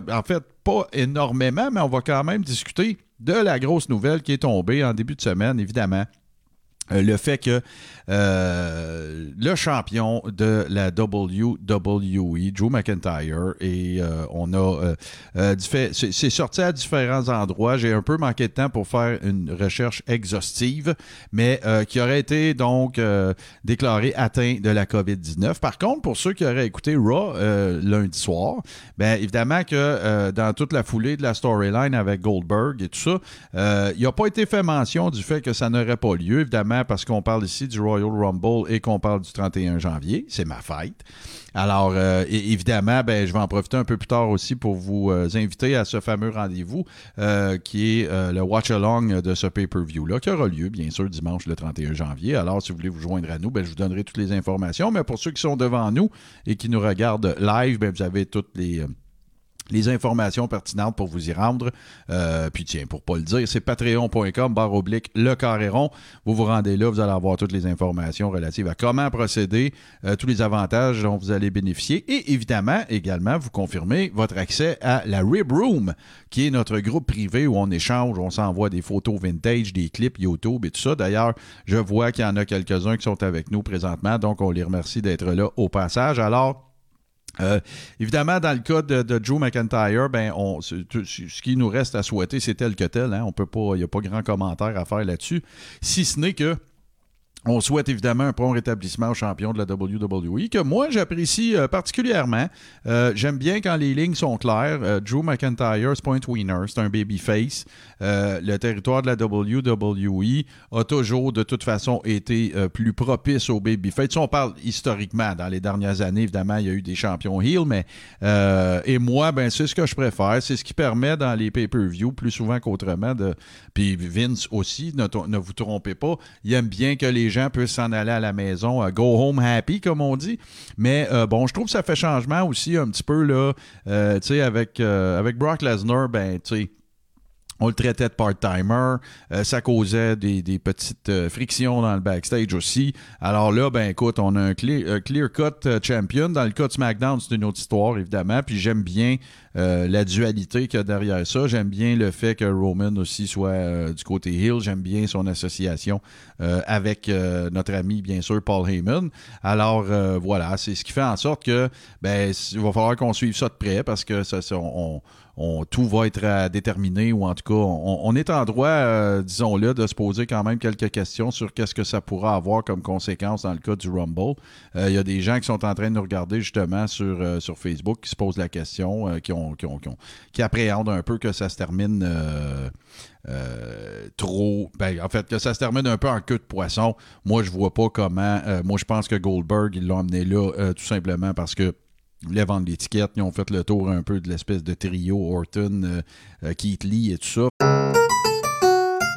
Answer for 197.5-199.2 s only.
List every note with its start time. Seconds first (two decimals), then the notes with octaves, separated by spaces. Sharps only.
197.61 C#2
197.94 A#4
198.10 B5
198.25 A4
198.43 D5
198.62 F#4
199.01 F5